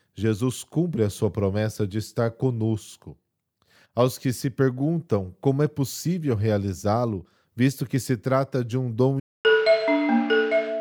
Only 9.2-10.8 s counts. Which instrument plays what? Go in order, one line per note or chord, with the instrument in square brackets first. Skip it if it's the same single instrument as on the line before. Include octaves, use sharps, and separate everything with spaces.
[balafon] A4
E5
D4
A#3
A4
E5